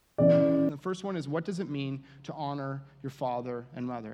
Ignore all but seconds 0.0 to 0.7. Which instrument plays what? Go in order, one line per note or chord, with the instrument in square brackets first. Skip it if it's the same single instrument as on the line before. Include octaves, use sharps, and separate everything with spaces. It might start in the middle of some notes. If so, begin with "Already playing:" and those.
[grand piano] C#3 E3 D5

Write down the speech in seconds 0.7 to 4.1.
And the first one is what does it mean to honor your father and mother?